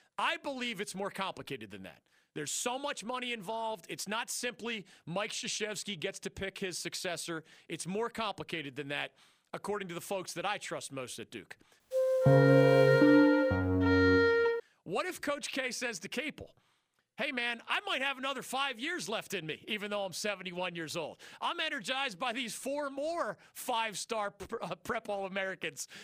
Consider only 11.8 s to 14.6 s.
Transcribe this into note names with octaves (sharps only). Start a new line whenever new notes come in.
C5
C#3 A#4
D4
F#2
A#4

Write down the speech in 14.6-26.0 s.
What if Coach K says to Capel, hey man, I might have another five years left in me, even though I'm 71 years old. I'm energized by these four more five star uh, prep All Americans